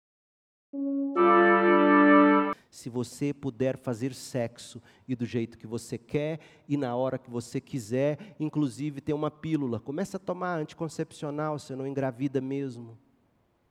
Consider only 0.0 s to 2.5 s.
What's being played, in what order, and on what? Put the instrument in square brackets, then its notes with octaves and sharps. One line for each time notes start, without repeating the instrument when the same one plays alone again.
[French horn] C#4
[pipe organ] G3 A4 D5 [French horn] F4
[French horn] D4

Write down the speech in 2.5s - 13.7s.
se você puder fazer sexo e do jeito que você quer e na hora que você quiser, inclusive ter uma pílula. Começa a tomar anticoncepcional, você não engravida mesmo.